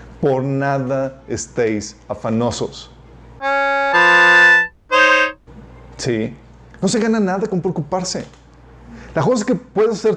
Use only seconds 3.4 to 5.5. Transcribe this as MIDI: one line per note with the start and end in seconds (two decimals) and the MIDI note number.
3.42 3.93 61
3.94 4.61 53
3.94 4.61 71
3.94 4.61 81
4.92 5.25 63
4.92 5.25 72
4.92 5.25 73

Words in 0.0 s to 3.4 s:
por nada estéis afanosos.